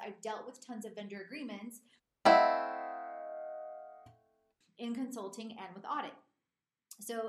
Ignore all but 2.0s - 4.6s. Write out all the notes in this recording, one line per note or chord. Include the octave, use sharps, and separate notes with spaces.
A3 C4 E4 D#5 F5 F#5